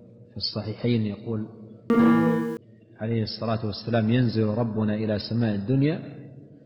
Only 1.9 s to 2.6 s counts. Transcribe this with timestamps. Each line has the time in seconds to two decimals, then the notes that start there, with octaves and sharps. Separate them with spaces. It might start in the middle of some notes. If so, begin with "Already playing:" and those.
Already playing: A#3
1.99 E3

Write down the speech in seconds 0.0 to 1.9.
في الصحيحين يقول